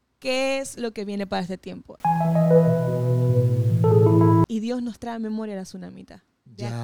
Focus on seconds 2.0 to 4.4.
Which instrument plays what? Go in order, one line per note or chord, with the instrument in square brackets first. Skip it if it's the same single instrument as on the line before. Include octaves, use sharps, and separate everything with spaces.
[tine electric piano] E3 G#5
E5
E3
D#5
E3 B4
B2
B2
B2
A2
A2
E3
A4
A2 G#4
E4
E3
E4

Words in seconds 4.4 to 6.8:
Y Dios nos trae a memoria la tsunamita. De Ya.